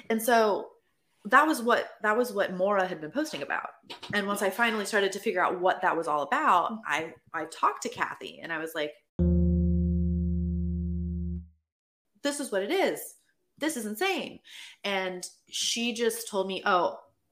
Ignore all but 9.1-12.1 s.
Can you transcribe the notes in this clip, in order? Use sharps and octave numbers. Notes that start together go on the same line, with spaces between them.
D#2 F3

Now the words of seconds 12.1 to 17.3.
this is what it is. This is insane. And she just told me, "Oh,